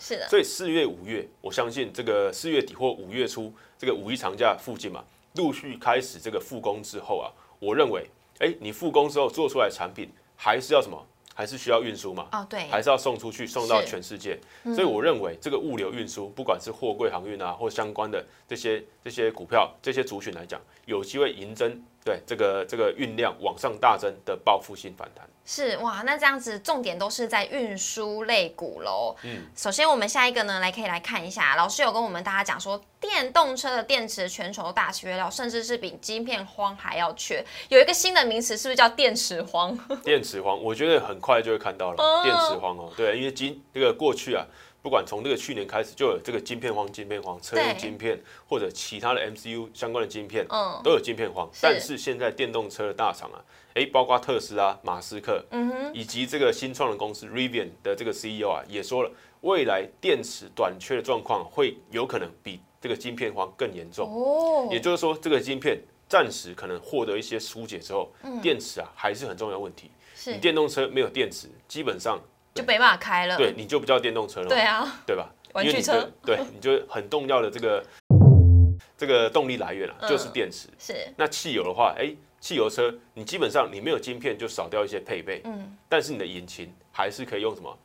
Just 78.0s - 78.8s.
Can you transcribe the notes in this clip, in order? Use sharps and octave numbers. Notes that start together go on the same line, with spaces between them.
G2
C3
F2